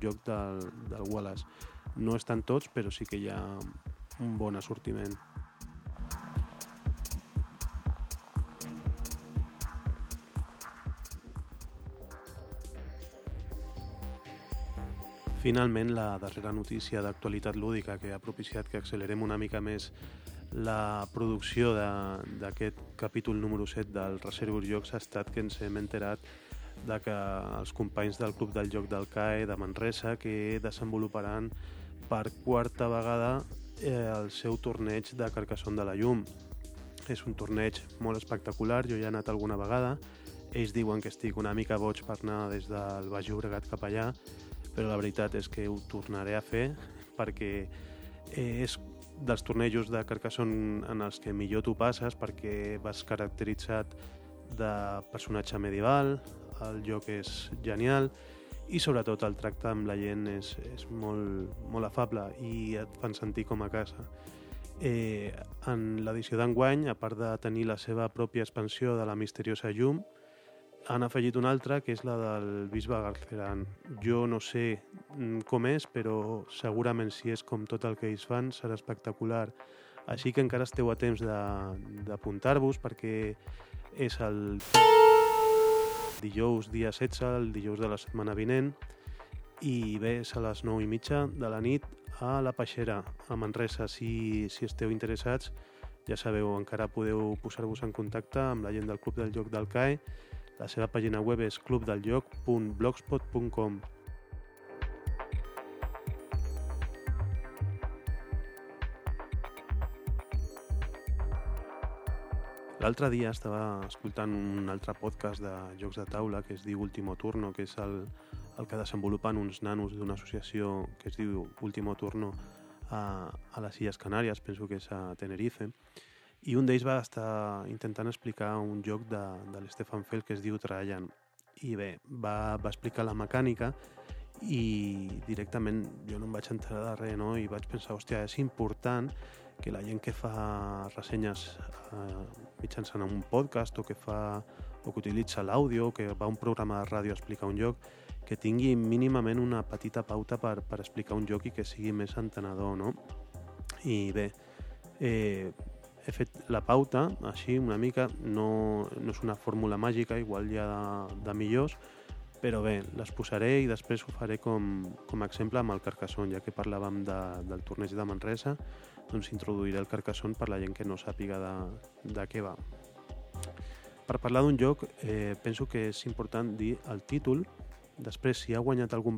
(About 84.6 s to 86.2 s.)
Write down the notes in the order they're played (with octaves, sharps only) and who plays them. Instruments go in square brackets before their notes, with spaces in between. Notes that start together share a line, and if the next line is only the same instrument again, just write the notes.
[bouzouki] A4 A#4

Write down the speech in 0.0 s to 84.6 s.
joc del, del Wallace. No estan tots, però sí que hi ha un bon assortiment. Finalment, la darrera notícia d'actualitat lúdica que ha propiciat que accelerem una mica més la producció d'aquest capítol número 7 del Reservoir Jocs ha estat que ens hem enterat de que els companys del Club del Joc del CAE de Manresa que desenvoluparan per quarta vegada eh, el seu torneig de Carcassonne de la Llum. És un torneig molt espectacular, jo ja he anat alguna vegada, ells diuen que estic una mica boig per anar des del Baix Llobregat cap allà, però la veritat és que ho tornaré a fer perquè eh, és dels tornejos de Carcassonne en els que millor tu passes perquè vas caracteritzat de personatge medieval, el joc és genial i sobretot el tracte amb la gent és, és molt, molt afable i et fan sentir com a casa. Eh, en l'edició d'enguany, a part de tenir la seva pròpia expansió de la misteriosa llum, han afegit una altra, que és la del bisbe Garceran. Jo no sé com és, però segurament si és com tot el que ells fan serà espectacular. Així que encara esteu a temps d'apuntar-vos perquè és el